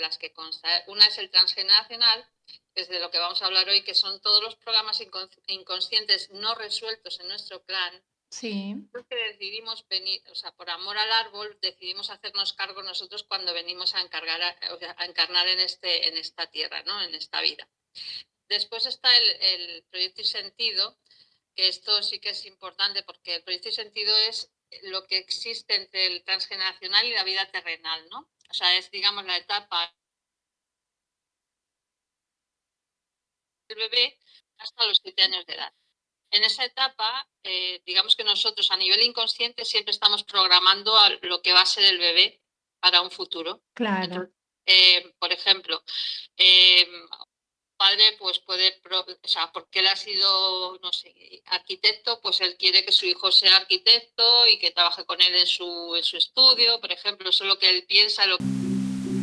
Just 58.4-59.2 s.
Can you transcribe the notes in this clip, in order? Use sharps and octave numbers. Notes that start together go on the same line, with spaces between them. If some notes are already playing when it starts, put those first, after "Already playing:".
Already playing: C3 G3
C3 G3
C3 G3